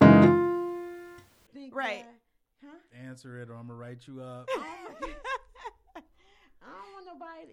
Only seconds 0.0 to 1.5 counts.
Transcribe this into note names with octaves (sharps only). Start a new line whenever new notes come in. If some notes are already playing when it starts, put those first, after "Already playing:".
F#2 C#3 E3 G#3 D#4
F4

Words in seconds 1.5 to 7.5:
To think right. That, huh? Answer it, or I'm gonna write you up. I don't want nobody.